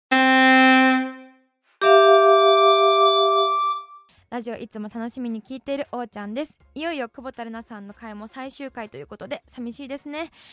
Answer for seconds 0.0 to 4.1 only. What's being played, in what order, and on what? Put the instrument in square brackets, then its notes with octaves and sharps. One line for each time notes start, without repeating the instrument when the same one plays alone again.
[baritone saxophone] C4
[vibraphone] G4 E5 F5 [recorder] D6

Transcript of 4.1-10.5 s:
ラジオいつも楽しみに聞いているおーちゃんです。いよいよ久保田玲奈さんの回も最終回ということで寂しいですね。